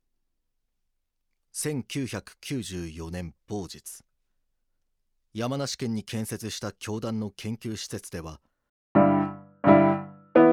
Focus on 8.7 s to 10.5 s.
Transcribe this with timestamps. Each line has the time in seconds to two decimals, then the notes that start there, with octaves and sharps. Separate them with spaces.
8.95 G2 D3 G3 E4
9.64 G2 D3 G3 E4
10.35 E3 B3 E4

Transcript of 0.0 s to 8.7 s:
1994年某日。山梨県に建設した教団の研究施設では